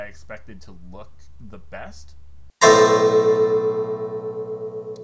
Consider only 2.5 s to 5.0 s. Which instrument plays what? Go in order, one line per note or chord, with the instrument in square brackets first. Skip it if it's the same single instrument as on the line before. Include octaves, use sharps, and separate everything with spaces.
[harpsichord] B1 A2 A3 C5 A#5